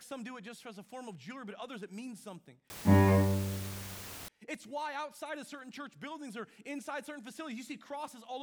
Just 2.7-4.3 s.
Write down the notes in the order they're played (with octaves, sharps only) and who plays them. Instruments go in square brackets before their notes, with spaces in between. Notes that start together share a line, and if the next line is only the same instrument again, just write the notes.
[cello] G2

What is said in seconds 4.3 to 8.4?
It's why outside of certain church buildings or inside certain facilities, you see crosses all